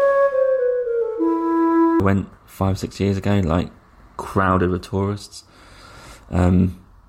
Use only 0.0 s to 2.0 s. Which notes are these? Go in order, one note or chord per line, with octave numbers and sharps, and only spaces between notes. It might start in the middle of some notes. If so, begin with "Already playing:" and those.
Already playing: C#5
C5
B4
A#4
A4
E4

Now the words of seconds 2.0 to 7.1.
went five, six years ago, like crowded with tourists. Um,